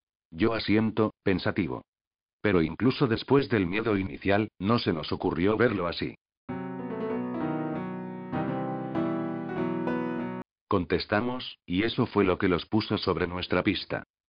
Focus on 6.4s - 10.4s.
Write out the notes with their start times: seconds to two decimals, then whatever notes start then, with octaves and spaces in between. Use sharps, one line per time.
6.49 C3 F#3
6.79 B3
6.90 A3
7.00 A3
7.10 B2 F#3 B3
7.34 E4
7.40 D#3 D#4
7.72 B2 F#3
8.32 C3 D#3 E3 G3 D#4
8.48 C3 C4
8.95 B2 E3 G3 E4
9.49 F#4
9.56 B2 E3 F#3 E4
9.87 B3 B4
10.18 B2 F#3